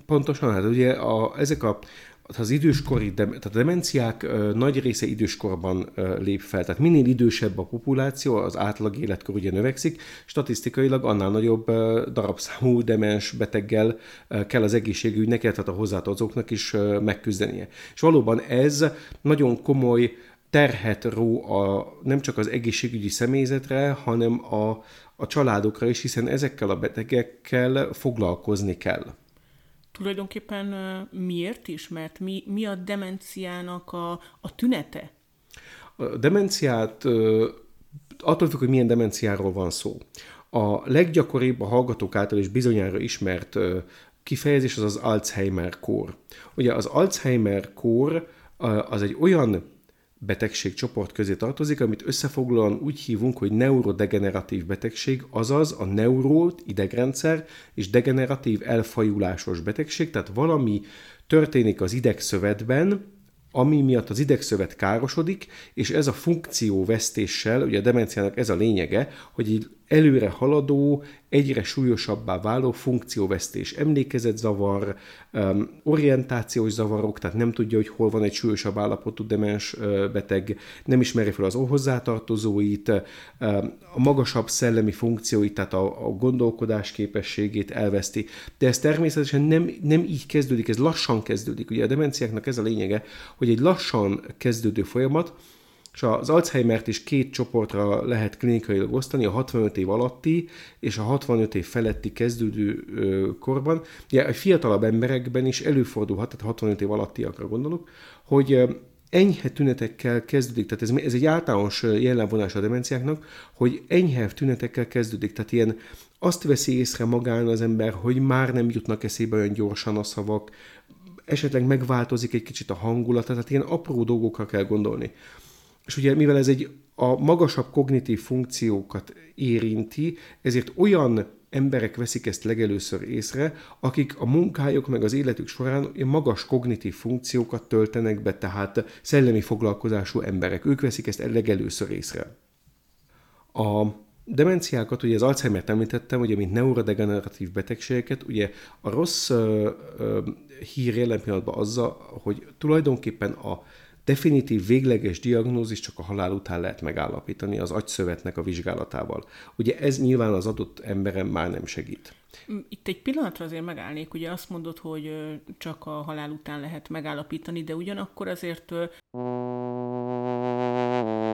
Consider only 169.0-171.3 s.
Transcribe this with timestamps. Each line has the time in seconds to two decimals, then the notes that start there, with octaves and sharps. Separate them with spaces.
169.15 B2
171.03 A2